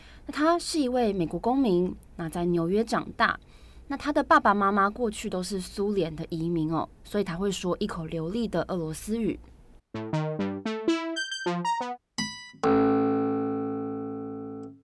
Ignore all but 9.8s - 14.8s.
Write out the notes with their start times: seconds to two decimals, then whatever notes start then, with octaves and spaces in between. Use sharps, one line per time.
9.94 A2
10.13 D#3
10.39 G2
10.65 A3
10.88 E4
11.16 G6
11.31 G6
11.46 F3
11.65 A#5
11.81 B3
12.18 B5
12.64 A1